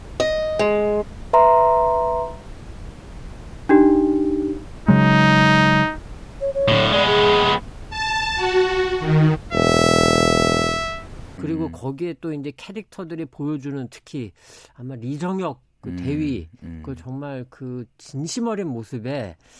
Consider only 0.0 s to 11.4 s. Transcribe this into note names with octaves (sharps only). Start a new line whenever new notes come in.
D#5
G#3
B4 E5 A#5 C6
D4 D#4 G4
C#3 F#3 G#3 D#4
C#5
C#5
A2 D3
G#3 B3 D5
G#4
A5
F#4
D#3
E1 E5